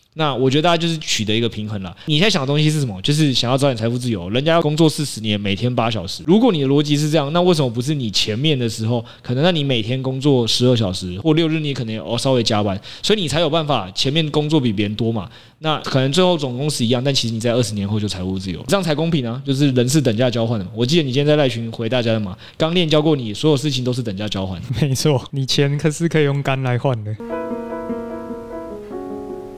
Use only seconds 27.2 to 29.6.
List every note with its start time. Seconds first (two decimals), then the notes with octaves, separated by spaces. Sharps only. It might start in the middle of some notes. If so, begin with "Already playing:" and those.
Already playing: A#3
27.30 E4 B4
27.50 A#3
27.70 E4 B4
27.89 A#3
28.10 E4 B4
28.29 A#3
28.50 E4 B4
28.70 G#3
28.91 C#4 F#4
29.10 G#3
29.30 C#4 F#4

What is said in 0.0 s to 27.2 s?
那我觉得大家就是取得一个平衡了。你现在想的东西是什么？就是想要早点财富自由。人家要工作四十年，每天八小时。如果你的逻辑是这样，那为什么不是你前面的时候，可能那你每天工作十二小时，或六日你可能哦稍微加班，所以你才有办法前面工作比别人多嘛？那可能最后总工时一样，但其实你在二十年后就财务自由，这样才公平啊！就是人是等价交换的嘛。我记得你今天在赖群回大家的嘛，刚练教过你，所有事情都是等价交换。没错，你钱可是可以用肝来换的。